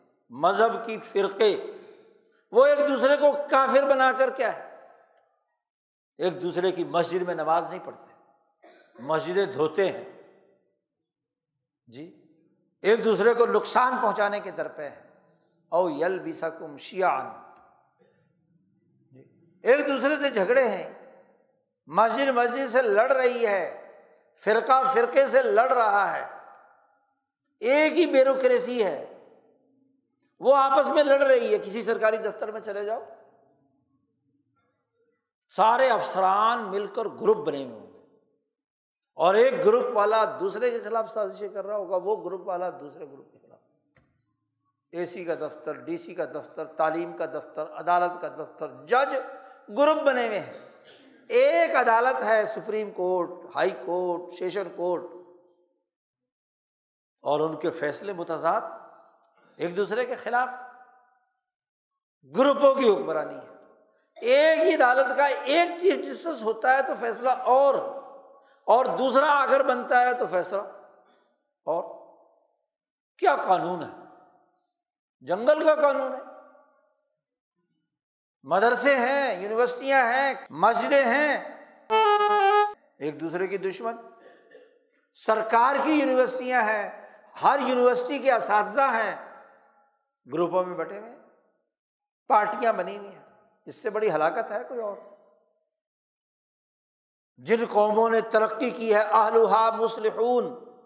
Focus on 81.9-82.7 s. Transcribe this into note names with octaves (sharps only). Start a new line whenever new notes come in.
A4
G#4
G#4
G#4
G4
G#4